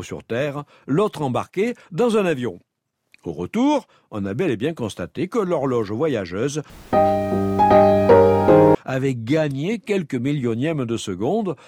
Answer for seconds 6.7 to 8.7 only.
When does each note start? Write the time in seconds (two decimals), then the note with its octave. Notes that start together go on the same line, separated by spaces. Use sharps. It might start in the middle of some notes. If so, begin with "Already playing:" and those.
6.93 G2 D#5 G5
7.32 G2
7.59 G#5
7.70 G2 D#5 G5
8.09 G2 A#4 C#5
8.48 D#3 G#4 C5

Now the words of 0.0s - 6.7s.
sur Terre, l'autre embarquée dans un avion. Au retour, on a bel et bien constaté que l'horloge voyageuse